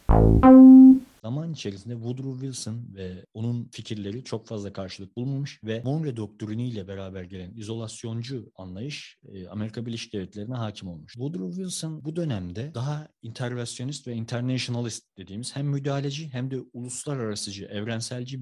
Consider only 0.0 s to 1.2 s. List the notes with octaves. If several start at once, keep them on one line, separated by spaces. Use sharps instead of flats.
A1
C4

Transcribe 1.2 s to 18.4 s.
zaman içerisinde Woodrow Wilson ve onun fikirleri çok fazla karşılık bulmamış ve Monroe doktriniyle beraber gelen izolasyoncu anlayış e, Amerika Birleşik Devletleri'ne hakim olmuş. Woodrow Wilson bu dönemde daha intervensyonist ve internationalist dediğimiz hem müdahaleci hem de uluslararasıcı, evrenselci